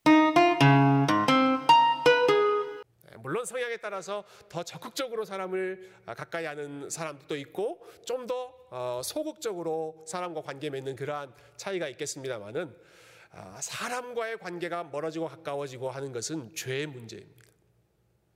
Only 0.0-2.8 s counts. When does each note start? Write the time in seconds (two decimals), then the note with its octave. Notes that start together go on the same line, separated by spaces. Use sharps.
0.06 D#4
0.36 F4
0.61 C#3
1.08 G#2
1.28 C4
1.69 A#5
2.06 B4
2.28 G#4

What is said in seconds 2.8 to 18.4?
예, 물론 성향에 따라서 더 적극적으로 사람을 아, 가까이 하는 사람도 있고 좀더 어, 소극적으로 사람과 관계 맺는 그러한 차이가 있겠습니다만은 아, 사람과의 관계가 멀어지고 가까워지고 하는 것은 죄의 문제입니다.